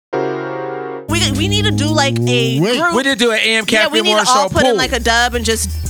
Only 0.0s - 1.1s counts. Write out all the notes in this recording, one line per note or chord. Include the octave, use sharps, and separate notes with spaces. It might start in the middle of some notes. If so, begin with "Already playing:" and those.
C#3 E4 F#4 G4 A#4 C5